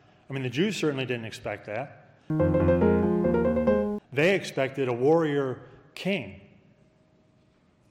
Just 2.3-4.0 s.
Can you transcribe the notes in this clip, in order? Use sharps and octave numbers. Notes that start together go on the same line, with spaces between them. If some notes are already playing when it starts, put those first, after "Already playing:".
Already playing: D#3
F2 C5
C5
F2
C5
G#3 A#4
F3
D#2 C5
A#4
D#2 C5
C5
G#3 C5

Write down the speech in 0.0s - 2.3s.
I mean, the Jews certainly didn't expect that.